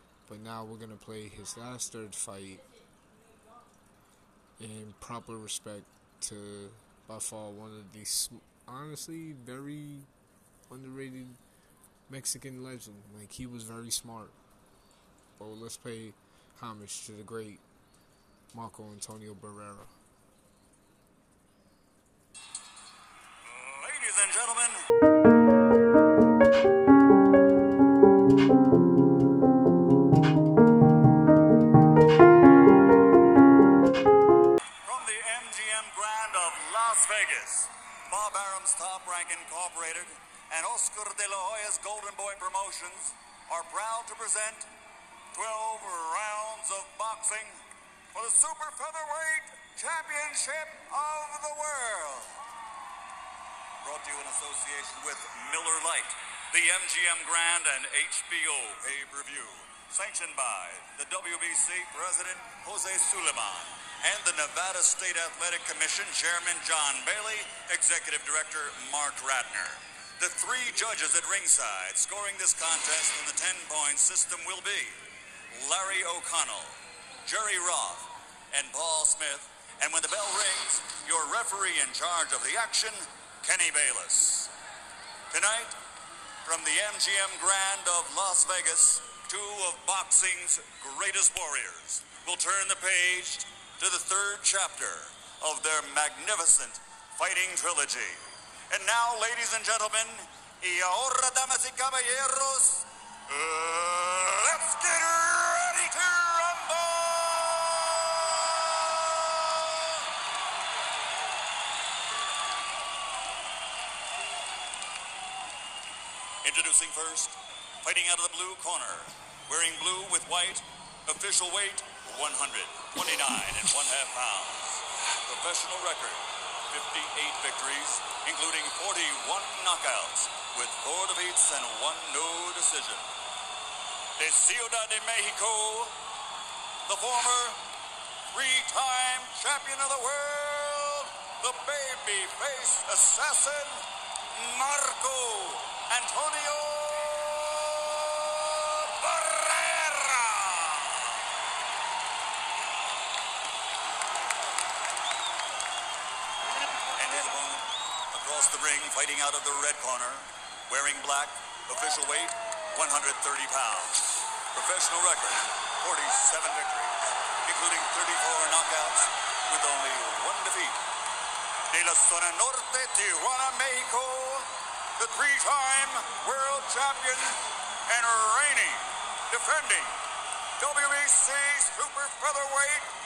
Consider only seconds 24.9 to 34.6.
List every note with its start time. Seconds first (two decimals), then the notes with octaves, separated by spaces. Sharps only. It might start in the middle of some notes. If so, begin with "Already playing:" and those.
Already playing: A#4
25.02 D#4
25.25 A#3
25.47 C#5
25.71 A#4
25.94 D#4
26.18 A#3
26.41 C#5
26.64 G4
26.87 C#4
27.09 G3
27.33 C#5
27.57 G4
27.79 C#4
28.02 G3
28.25 C#3
28.49 C4
28.72 F3
28.96 C#3
29.19 C#3
29.42 C4
29.66 F3
29.88 C#3
30.12 D#3
30.35 D#4
30.57 A#3
30.81 D#3
31.04 D#3
31.27 D#4
31.50 A#3
31.74 D#3
31.96 A#4
32.19 F4
32.43 C#4
32.67 G3
32.89 A#4
33.13 F4
33.36 C#4
33.59 G3
33.83 C5
34.06 G#4
34.29 F4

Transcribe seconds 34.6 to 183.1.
from the MGM Grand of Las Vegas, Bob Arum's Top Rank Incorporated and Oscar de la Hoya's Golden Boy Promotions are proud to present 12 rounds of boxing for the Super Featherweight Championship of the World. Brought to you in association with Miller Lite, the MGM Grand and HBO pay-per-view. Sanctioned by the WBC President Jose Sulaiman and the Nevada State Athletic Commission Chairman John Bailey, Executive Director Marc Ratner. The three judges at ringside scoring this contest in the 10-point system will be Larry O'Connell, Jerry Roth, and Paul Smith. And when the bell rings, your referee in charge of the action, Kenny Bayless. Tonight, from the MGM Grand of Las Vegas, two of boxing's greatest warriors will turn the page to the third chapter of their magnificent fighting trilogy. And now, ladies and gentlemen, y ahora, damas y caballeros, let's get ready to rumble! Introducing first, fighting out of the blue corner, wearing blue with white, official weight 129 and one half pounds. Professional record 58 victories, including 41 knockouts, with four defeats and one no decision. De Ciudad de Mexico, the former three-time champion of the world, the babyface assassin, Marco Antonio Barrera. And his opponent across the ring, fighting out of the red corner, wearing black, official weight 130 pounds. Professional record 47 victories, including 34 knockouts, with only one defeat. De la Zona Norte, Tijuana, Mexico, the three-time world champion and reigning, defending WBC Super Featherweight